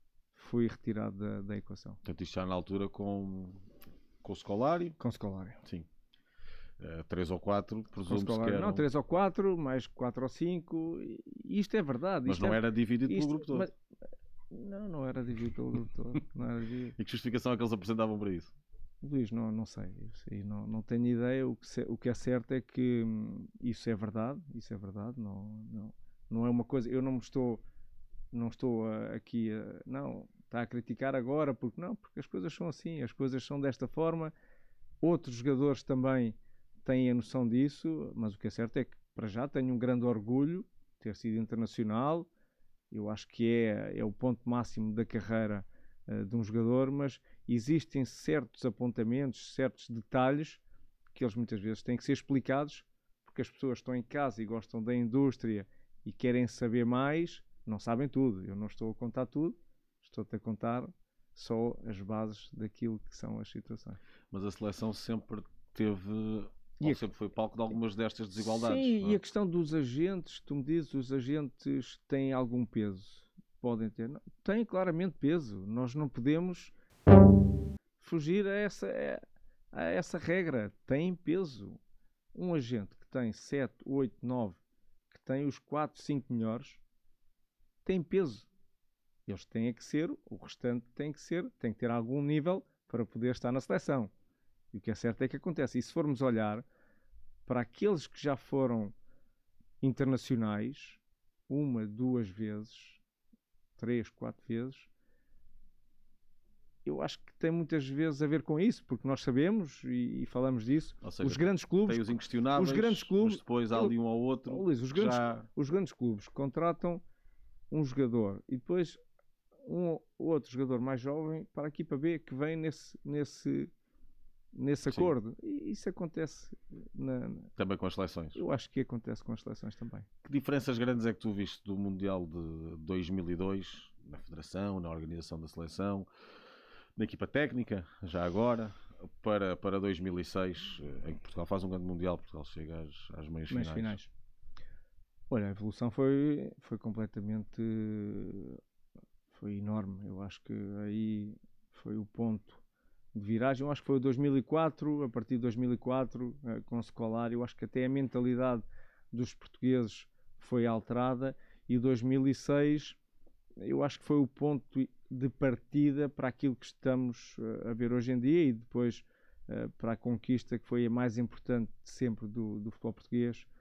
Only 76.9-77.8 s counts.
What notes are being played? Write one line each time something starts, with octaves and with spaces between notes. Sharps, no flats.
D2 G2 C#3 G3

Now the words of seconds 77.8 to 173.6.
fugir a essa, a essa regra. Tem peso. Um agente que tem 7, 8, 9, que tem os 4, 5 melhores, tem peso. Eles têm que ser, o restante tem que ser, tem que ter algum nível para poder estar na seleção. E o que é certo é que acontece. E se formos olhar, para aqueles que já foram internacionais, uma, duas vezes, três, quatro vezes, eu acho que tem muitas vezes a ver com isso, porque nós sabemos e, e falamos disso. Seja, os grandes clubes, tem os inquestionáveis, os grandes clubes, depois há ali um ou outro. Luís, os, grandes, já... os grandes clubes contratam um jogador e depois um outro jogador mais jovem para a equipa B que vem nesse, nesse nesse acordo. E isso acontece na, na... também com as seleções. Eu acho que acontece com as seleções também. Que diferenças grandes é que tu viste do Mundial de 2002 na Federação, na organização da seleção, na equipa técnica, já agora, para, para 2006, eh, em que Portugal faz um grande Mundial, Portugal chega às, às meias, meias finais. finais. Olha, a evolução foi, foi completamente foi enorme. Eu acho que aí foi o ponto de viragem. Eu acho que foi 2004, a partir de 2004, eh, com o Scolari, eu acho que até a mentalidade dos portugueses foi alterada e 2006 eu acho que foi o ponto de partida para aquilo que estamos eh, a ver hoje em dia e depois eh, para a conquista que foi a mais importante sempre do, do futebol português